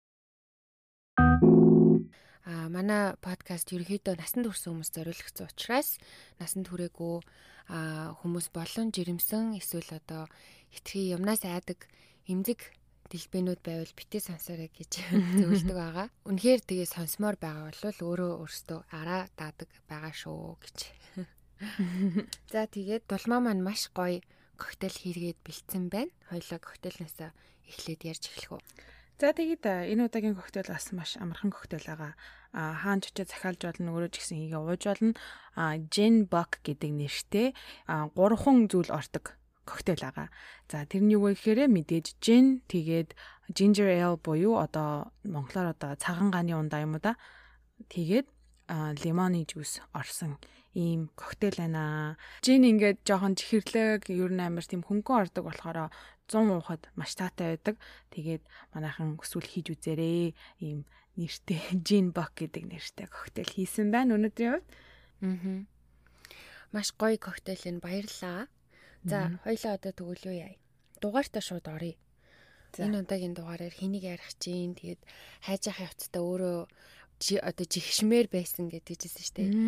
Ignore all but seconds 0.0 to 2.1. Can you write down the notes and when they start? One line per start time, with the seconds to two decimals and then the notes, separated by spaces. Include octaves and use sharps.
1.17 D#2 D#3 B3 F#5 D#6 G6
1.42 E3 A3 C4 F4 F#4